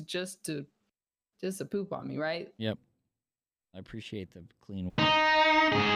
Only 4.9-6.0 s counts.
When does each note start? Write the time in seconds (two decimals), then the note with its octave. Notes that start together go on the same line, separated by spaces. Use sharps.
4.99 D#4
5.72 G#2 G#4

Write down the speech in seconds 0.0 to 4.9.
just to just to poop on me, right? Yep. I appreciate the clean